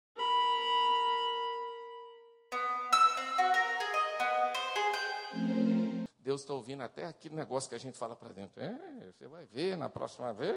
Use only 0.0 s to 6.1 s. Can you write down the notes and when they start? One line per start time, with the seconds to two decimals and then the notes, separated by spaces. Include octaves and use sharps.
0.16 A#4 B5
2.52 B3
2.93 E6
3.17 C4
3.38 F#4
3.54 A#4
3.80 G#4
3.94 D#5
4.20 B3
4.54 C5
4.76 G#4
4.94 G5
5.28 F3 A3 C4 C#4 A#4 C5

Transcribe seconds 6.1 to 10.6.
Deus está ouvindo até aquele negócio que a gente fala para dentro. É, você vai ver na próxima vez.